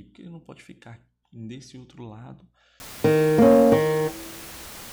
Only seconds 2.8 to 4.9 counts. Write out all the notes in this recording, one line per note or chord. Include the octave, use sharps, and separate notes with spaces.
D#3
A#3 C#4
D#3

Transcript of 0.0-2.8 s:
Porque ele não pode ficar desse outro lado